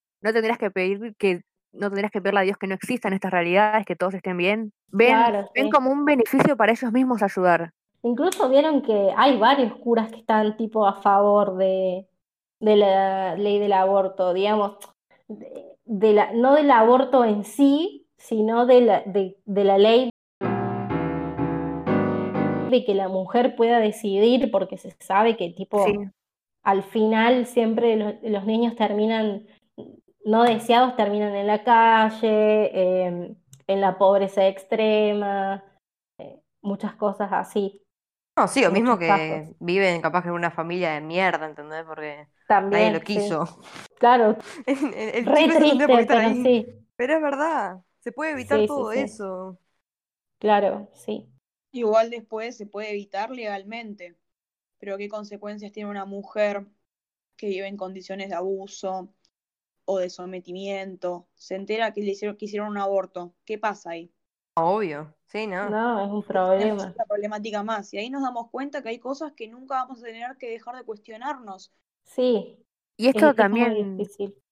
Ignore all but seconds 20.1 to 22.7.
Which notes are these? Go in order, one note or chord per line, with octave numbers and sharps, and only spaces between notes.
C2 A#2 G3
D#2 C#3 E3
D#2 C#3 E3
G#2 D#3 F#3 B3 D4
G#2 D#3 F#3 B3 D4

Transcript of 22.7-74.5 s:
de que la mujer pueda decidir, porque se sabe que tipo Sí, al final siempre los, los niños terminan, no deseados terminan en la calle, eh, en la pobreza extrema, eh, muchas cosas así, No, sí, o mismo que casos. viven capaz que en una familia de mierda, ¿entendés? Porque nadie lo También, sí. quiso. Claro, El, el Re por qué triste, pero ahí. sí, Pero es verdad, se puede evitar sí, todo eso. Claro, sí. Igual después se puede evitar legalmente. Pero ¿qué consecuencias tiene una mujer que vive en condiciones de abuso o de sometimiento? Se entera que le hicieron, que hicieron un aborto. ¿Qué pasa ahí? Obvio, sí, ¿no? No, es un problema. otra problemática más. Y ahí nos damos cuenta que hay cosas que nunca vamos a tener que dejar de cuestionarnos. Sí, y es, esto es también difícil.